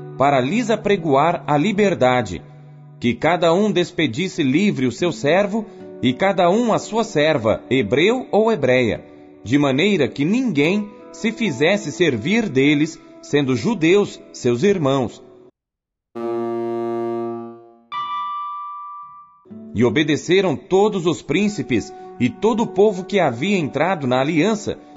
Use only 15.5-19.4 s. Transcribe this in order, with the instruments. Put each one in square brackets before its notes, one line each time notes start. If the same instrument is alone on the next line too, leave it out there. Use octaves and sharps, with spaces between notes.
[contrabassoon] A#2
[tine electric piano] B5 D6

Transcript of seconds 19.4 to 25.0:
E obedeceram todos os príncipes e todo o povo que havia entrado na aliança,